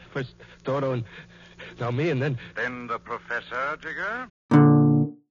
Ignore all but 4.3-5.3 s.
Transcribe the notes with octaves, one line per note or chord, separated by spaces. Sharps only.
A#2 D3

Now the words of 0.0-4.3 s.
First Dodo and now me, and then. Then the professor, Jigger?